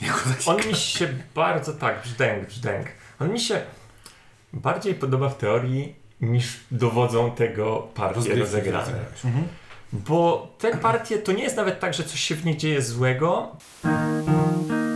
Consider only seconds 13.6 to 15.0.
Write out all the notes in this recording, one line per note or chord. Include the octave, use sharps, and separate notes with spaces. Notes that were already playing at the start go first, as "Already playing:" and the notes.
D#3 A#3 D#4
D#3 F3
A#3 D#4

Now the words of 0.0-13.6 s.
on mi się bardzo, tak, brzdęk, brzdęk, on mi się bardziej podoba w teorii niż dowodzą tego partie rozegrane. rozegrałeś. Bo te partie to nie jest nawet tak, że coś się w nich dzieje złego,